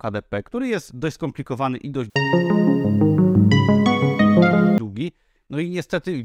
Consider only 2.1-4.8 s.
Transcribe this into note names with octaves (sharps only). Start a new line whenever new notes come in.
C#3 A#5
F3
G#3
C#3
G#2
D#3
F#3
G#2
C#3 B5
G#3
B3 C#6
C#3
G#2 D#5
F3
F5
G#3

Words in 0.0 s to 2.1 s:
KDP, który jest dość skomplikowany i dość